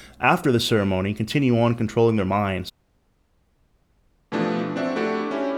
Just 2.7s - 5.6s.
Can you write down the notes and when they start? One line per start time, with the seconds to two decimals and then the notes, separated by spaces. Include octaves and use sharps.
4.32 B2 E3 F3 A3 D4 G4
4.76 C4 D4 F#4 E5
4.96 A3 D4 E4 F#4 G4 A4
5.31 C#4 E4 G4